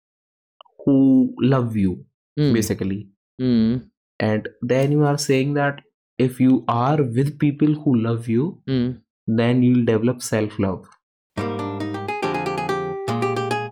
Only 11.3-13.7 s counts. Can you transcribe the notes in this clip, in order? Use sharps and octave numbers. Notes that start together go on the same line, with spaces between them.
G#2 G3 A#3 D#4
D4
D#4
G4
G#4
F2 D3 F3 G#3 G4
G#4
G4
G#4
G4
A#2 G#3
G4
G4
G#4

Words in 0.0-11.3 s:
who love you Hmm, basically hmm, and then you are saying that if you are with people who love you hmm. then you'll develop self-love.